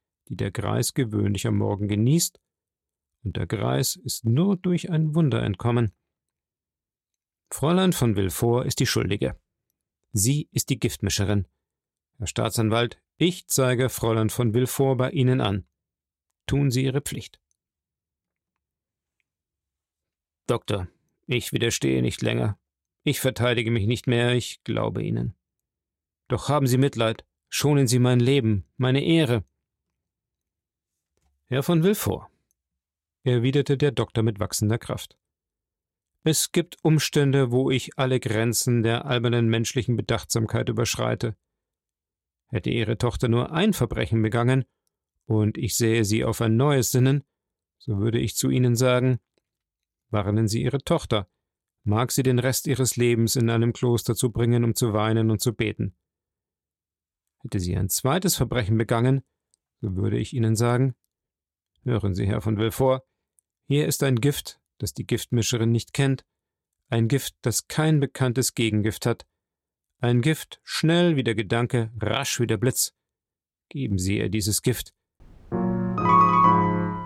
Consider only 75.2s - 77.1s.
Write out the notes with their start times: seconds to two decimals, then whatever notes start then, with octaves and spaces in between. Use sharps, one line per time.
75.52 A#2 F#3
75.98 G#2 F3 D#6
76.05 B5
76.09 C#6
76.21 D#6
76.29 B5
76.33 C#6
76.44 G#2 F3 B5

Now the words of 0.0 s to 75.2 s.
die der Greis gewöhnlich am Morgen genießt, und der Greis ist nur durch ein Wunder entkommen. Fräulein von Villefort ist die Schuldige. Sie ist die Giftmischerin. Herr Staatsanwalt, ich zeige Fräulein von Villefort bei Ihnen an. Tun Sie Ihre Pflicht. Doktor, ich widerstehe nicht länger. Ich verteidige mich nicht mehr, ich glaube Ihnen. Doch haben Sie Mitleid, schonen Sie mein Leben, meine Ehre. Herr von Villefort, erwiderte der Doktor mit wachsender Kraft. Es gibt Umstände, wo ich alle Grenzen der albernen menschlichen Bedachtsamkeit überschreite. Hätte Ihre Tochter nur ein Verbrechen begangen, und ich sähe sie auf ein neues sinnen, so würde ich zu Ihnen sagen, warnen Sie Ihre Tochter, mag sie den Rest ihres Lebens in einem Kloster zubringen, um zu weinen und zu beten. Hätte sie ein zweites Verbrechen begangen, so würde ich Ihnen sagen, hören Sie, Herr von Villefort, hier ist ein Gift, das die Giftmischerin nicht kennt, ein Gift, das kein bekanntes Gegengift hat, ein Gift, schnell wie der Gedanke, rasch wie der Blitz. Geben Sie ihr dieses Gift,